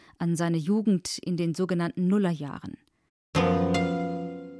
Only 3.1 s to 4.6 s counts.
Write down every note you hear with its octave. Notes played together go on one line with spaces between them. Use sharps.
F#2 F3 B3
F5